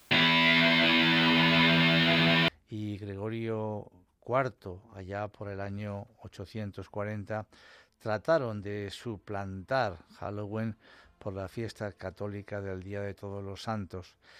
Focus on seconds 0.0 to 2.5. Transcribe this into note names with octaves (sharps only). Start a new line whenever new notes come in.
E2 E4